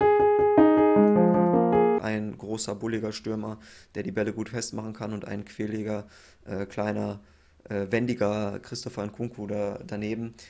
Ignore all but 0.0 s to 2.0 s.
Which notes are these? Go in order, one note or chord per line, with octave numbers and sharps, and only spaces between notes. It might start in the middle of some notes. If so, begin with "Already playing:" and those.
G#4
G#4
G#4
D#4
G#4
G#3
F3
F3
A#3
G#4